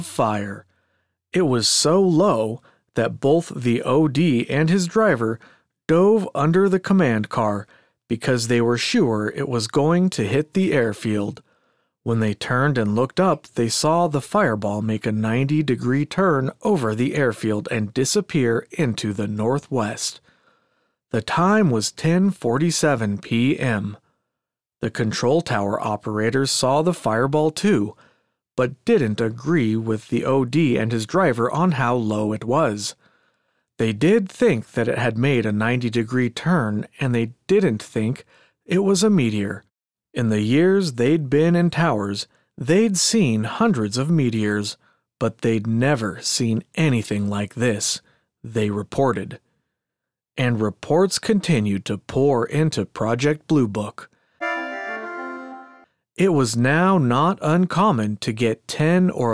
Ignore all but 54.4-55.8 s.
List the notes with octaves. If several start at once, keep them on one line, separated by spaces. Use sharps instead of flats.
E4 D5 F5
C4
G4
A3
F4
C4